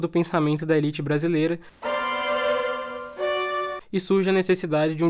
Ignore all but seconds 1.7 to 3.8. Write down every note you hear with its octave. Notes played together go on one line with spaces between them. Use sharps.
B3 C5 D5 C6 F6
F#4 D5